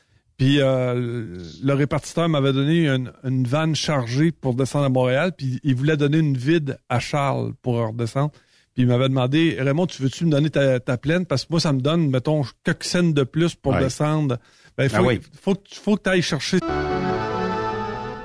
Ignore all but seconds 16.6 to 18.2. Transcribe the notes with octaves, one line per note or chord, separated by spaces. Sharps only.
E4
D2 F#4
C#3 F#3 A3
A2 F#4
A4
F#3 A3 B4
A4
A2 A4
G#3
B2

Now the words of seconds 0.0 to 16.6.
Puis euh, le répartiteur m'avait donné une, une vanne chargée pour descendre à Montréal, puis il voulait donner une vide à Charles pour redescendre. Puis il m'avait demandé, Raymond, tu veux-tu me donner ta, ta pleine? Parce que moi, ça me donne, mettons, quelques scènes de plus pour Ouais. descendre. Ben, il Ah faut, oui. faut, que- faut que tu ailles chercher